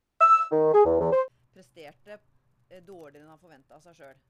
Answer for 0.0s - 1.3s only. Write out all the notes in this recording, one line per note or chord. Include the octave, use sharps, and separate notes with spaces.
E6
D#3
G#4
E2
E2
C5